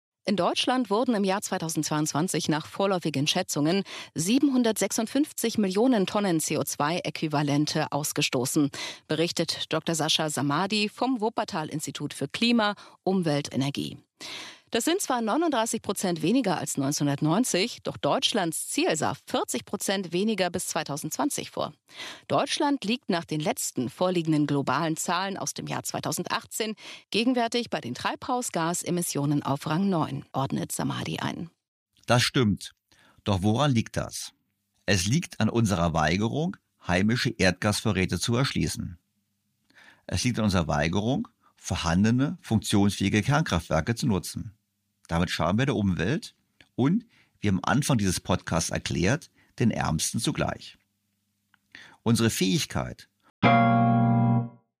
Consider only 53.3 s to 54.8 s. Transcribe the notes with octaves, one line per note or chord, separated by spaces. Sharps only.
B1 G3 A#3 C#5 F5